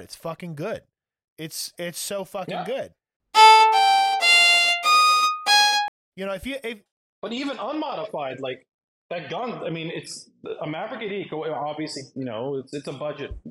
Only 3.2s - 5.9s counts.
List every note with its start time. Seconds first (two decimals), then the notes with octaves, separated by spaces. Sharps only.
3.35 A4
3.73 G5
4.21 F5
4.84 D#6
5.47 G#5